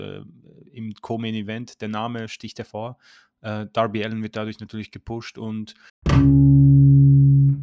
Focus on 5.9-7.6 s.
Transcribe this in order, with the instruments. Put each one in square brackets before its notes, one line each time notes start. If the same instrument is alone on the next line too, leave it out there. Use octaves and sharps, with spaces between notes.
[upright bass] C#2 C#3